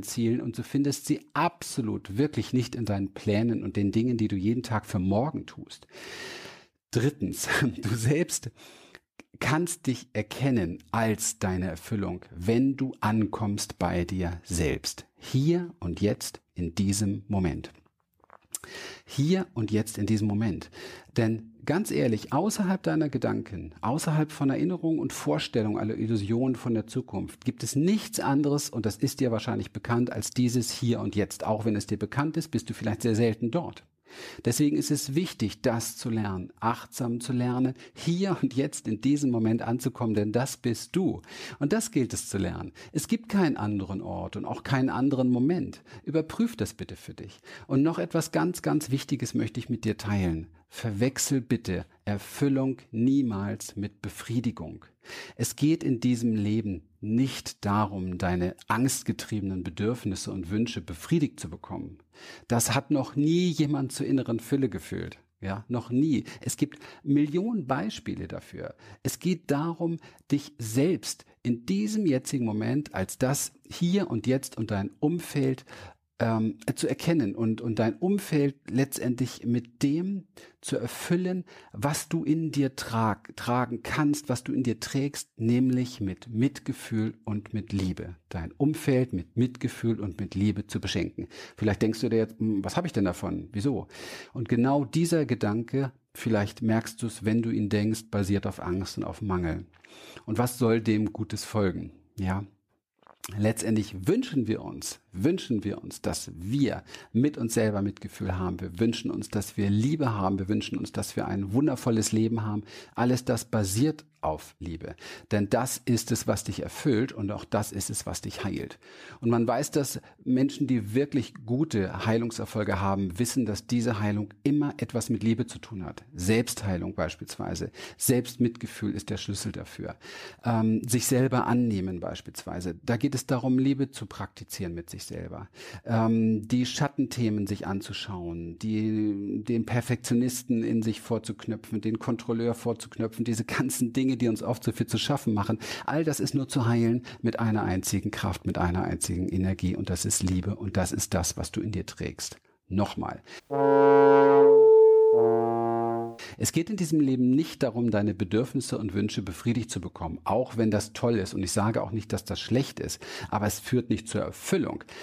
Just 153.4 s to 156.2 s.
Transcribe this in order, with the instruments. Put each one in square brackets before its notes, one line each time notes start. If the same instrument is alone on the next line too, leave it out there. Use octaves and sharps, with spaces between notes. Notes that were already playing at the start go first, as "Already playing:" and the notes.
[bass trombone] C#3 [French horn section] A4
[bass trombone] A#2